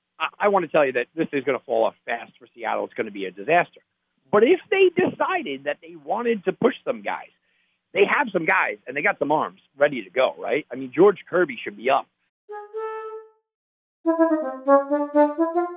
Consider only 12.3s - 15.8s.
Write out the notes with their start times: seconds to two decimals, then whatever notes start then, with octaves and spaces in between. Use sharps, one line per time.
12.49 G#4
12.73 A4
14.05 E4
14.18 E4
14.29 D#4
14.41 C4
14.66 C#4
14.89 D4
15.13 D4
15.37 E4
15.54 F4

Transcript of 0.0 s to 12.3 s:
I, I want to tell you that this is going to fall off fast for Seattle. It's going to be a disaster. But if they decided that they wanted to push some guys, they have some guys and they got some arms ready to go, right? I mean, George Kirby should be up